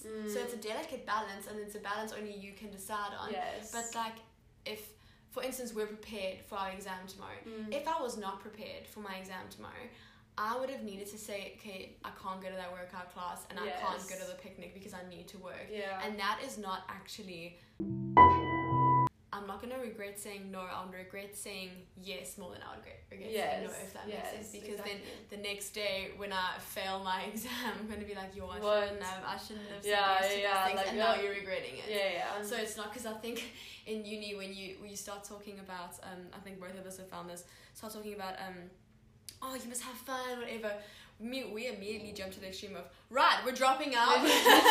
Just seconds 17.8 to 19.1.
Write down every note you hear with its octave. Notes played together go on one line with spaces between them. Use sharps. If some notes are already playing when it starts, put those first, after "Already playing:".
Already playing: G3 E4
C3
E4 B5
E4
C3